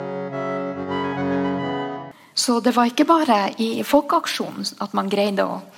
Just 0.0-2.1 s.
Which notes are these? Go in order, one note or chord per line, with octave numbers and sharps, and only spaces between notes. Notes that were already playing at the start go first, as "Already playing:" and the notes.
Already playing: C#3 F#3 C#4
C#3 F#3 C#4 E5
F#2 C#3 F#3 C#4
B5
G#5
F#2 C#3 F#3 C#4 F#5
G#5
B5
C#3 E3 B3 B5